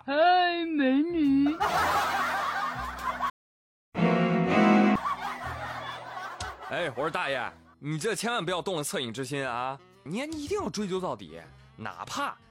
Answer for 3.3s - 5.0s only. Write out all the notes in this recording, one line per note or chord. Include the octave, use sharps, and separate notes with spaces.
E3 F3 A3 A#3 C4 F#4
G#3 A#3 C4 D#4 E4 F#4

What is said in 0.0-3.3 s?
嗨，美女！